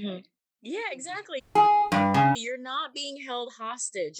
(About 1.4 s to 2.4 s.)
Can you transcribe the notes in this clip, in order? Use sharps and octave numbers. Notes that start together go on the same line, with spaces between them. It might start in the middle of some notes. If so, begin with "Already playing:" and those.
G#4
G2
C#3